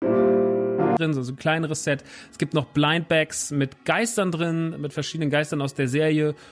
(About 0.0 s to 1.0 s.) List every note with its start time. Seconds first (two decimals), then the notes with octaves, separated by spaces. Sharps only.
0.02 A#2 G3 C4 E4
0.78 D3 F#3 A#3 D4 F4